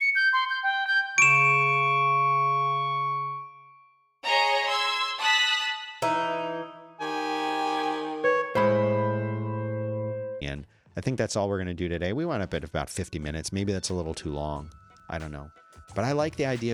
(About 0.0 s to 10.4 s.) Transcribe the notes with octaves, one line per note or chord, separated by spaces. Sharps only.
C#7
G6
C6
G6
G5
G6
C#3 C#6 D7 E7
G#4 C#5 D#5 A#5
C6 E6 G#6
A5 D#6 F#6 B6
E3 D#4
D#3 G4 G5 G#5
B4 C#5
A2 G#3 C5 B5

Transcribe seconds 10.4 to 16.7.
in. I think that's all we're going to do today. We went up at about 50 minutes. Maybe that's a little too long. I don't know. But I like the idea